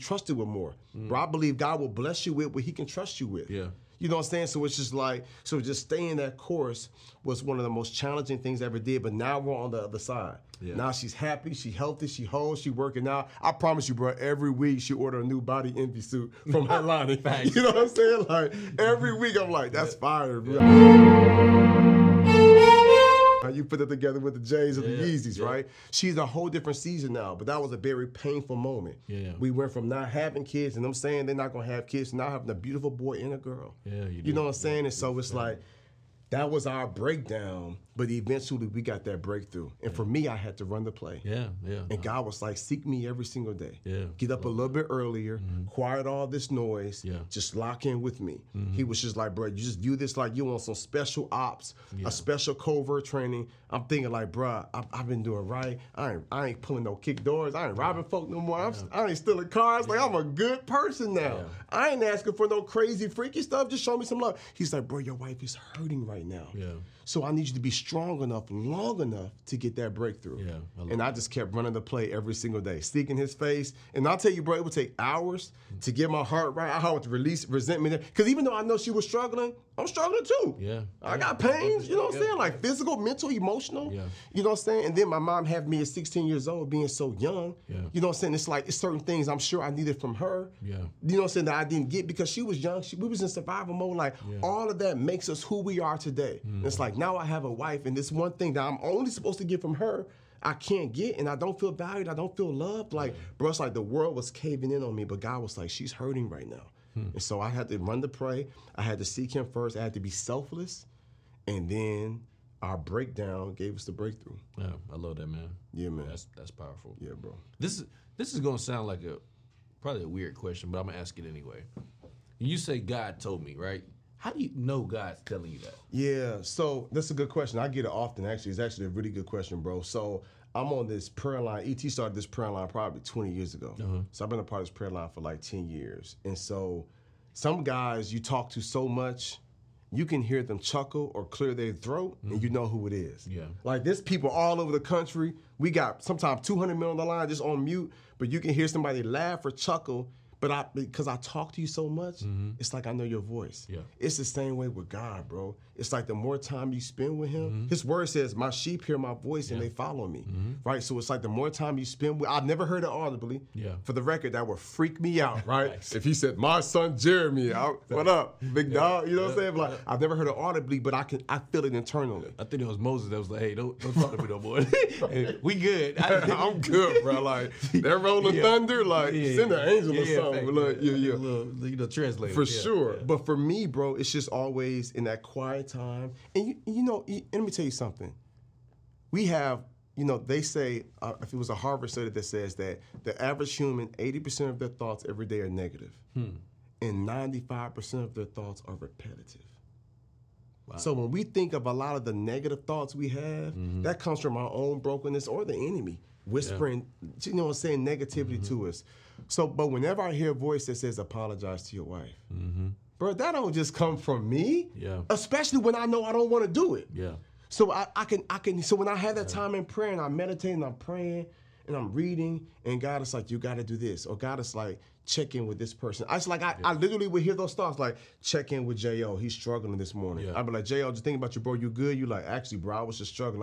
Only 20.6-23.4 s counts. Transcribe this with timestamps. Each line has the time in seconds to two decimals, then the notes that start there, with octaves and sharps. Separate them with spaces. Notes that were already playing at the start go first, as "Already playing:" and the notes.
Already playing: G2 F3 A#3
20.70 A4
22.27 A4
22.58 A#4
22.90 C5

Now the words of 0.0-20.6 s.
trusted with more. Bro, I believe God will bless you with what He can trust you with. Yeah. You know what I'm saying? So it's just like, so just staying that course was one of the most challenging things I ever did. But now we're on the other side. Yeah. Now she's happy, she healthy, she whole, she working out. I promise you, bro, every week she order a new body envy suit from Headline. you know what I'm saying? Like every week I'm like, that's fire, bro.